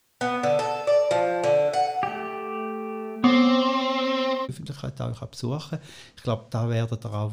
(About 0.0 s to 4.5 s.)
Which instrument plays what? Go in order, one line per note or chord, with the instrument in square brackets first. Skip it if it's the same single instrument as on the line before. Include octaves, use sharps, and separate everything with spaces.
[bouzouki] B3
D3
A4
D5
F3
D3
F#5
[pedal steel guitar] A3 G4
[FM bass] B3 [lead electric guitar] C4 [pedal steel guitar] C#5 D6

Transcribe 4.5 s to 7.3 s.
Öffentlichkeit auch besuchen kann. Ich glaube, da werden wir auch